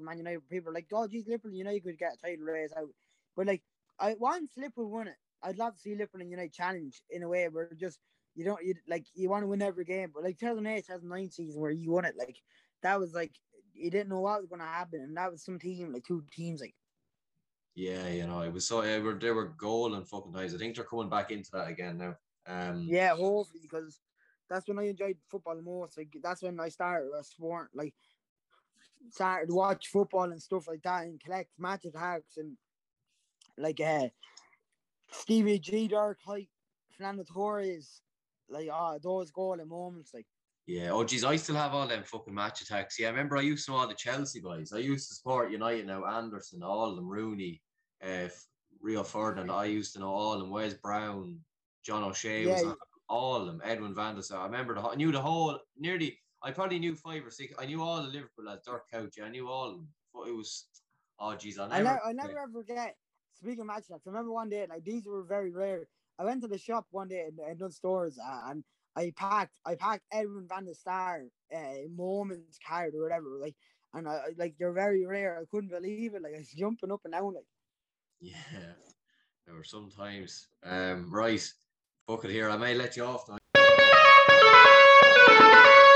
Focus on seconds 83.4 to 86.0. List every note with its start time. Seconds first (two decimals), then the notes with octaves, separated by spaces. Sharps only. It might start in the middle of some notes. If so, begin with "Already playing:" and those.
83.55 C#5
83.79 C#5
83.92 D#5
84.05 C#5
84.29 C#5
84.42 A4
84.53 B4
84.65 C#5
85.03 C#5
85.16 B4
85.28 A4
85.41 A4
85.53 B4
85.64 C#5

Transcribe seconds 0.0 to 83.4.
Man United, people were like, "Oh, geez, Liverpool, United could get a title race out." But like, I once Liverpool won it, I'd love to see Liverpool and United challenge in a way where just you don't you like you want to win every game. But like 2008, 2009 season where you won it, like that was like you didn't know what was going to happen, and that was some team like two teams like. yeah, you know, it was so they were they were goal and fucking times. I think they're coming back into that again now. Um, Yeah, hopefully, because that's when I enjoyed football the most. Like that's when I started a sport, like started to watch football and stuff like that, and collect Match Attax and like uh Stevie G, Dirk Kuyt, Fernando Torres, like ah those golden moments. Like Yeah. Oh, geez, I still have all them fucking Match Attax. Yeah, I remember I used to know all the Chelsea boys. I used to support United now. Anderson, all of them, Rooney, uh, Rio Ferdinand. I used to know all of them. Wes Brown, John O'Shea was Yeah. on all of them. Edwin van der Sar. I remember the whole- I knew the whole nearly. I probably knew five or six. I knew all the Liverpool as Dirk Kuyt. I knew all of them. But it was. Oh, geez, I never. never, I never ever forget. Speaking of Match Attax, I remember one day like these were very rare. I went to the shop one day in, in those stores uh, and I packed I packed Edwin van der Sar uh, moments card or whatever like and I I- like they're very rare. I couldn't believe it. Like I was jumping up and down like. Yeah, there were some times. Um, right, fuck it here. I may let you off now.